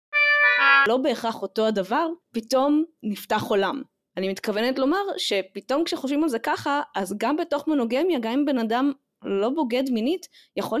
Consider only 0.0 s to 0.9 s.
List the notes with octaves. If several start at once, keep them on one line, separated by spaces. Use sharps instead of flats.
D5
B4
C#4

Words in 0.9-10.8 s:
לא בהכרח אותו הדבר, פתאום נפתח עולם. אני מתכוונת לומר שפתאום כשחושבים על זה ככה, אז גם בתוך מונוגמיה, גם אם בן אדם לא בוגד מינית, יכול